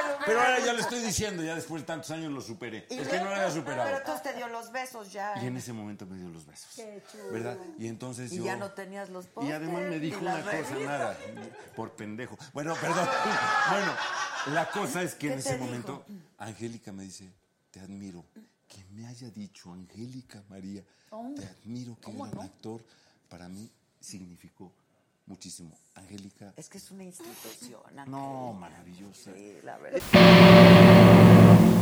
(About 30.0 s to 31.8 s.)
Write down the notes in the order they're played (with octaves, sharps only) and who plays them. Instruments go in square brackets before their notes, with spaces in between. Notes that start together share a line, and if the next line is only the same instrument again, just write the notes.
[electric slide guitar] A2 F3 F#3 D5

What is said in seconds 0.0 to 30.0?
lo Pero ahora ya le estoy diciendo, ya después de tantos años lo superé. Es que no lo había superado. Pero entonces te dio los besos ya. Y en ese momento me dio los besos. Qué chulo. ¿Verdad? Y entonces Y yo. ya no tenías los Y además me dijo una cosa, revistas. nada, por pendejo. Bueno, perdón. Bueno, la cosa es que ¿Qué en te ese dijo? momento Angélica me dice, te admiro. Que me haya dicho Angélica María, Oh, te admiro que ¿cómo gran no? actor, para mí significó muchísimo. Angélica, Es que es una institución. no, maravillosa. Sí, la Pero verdad.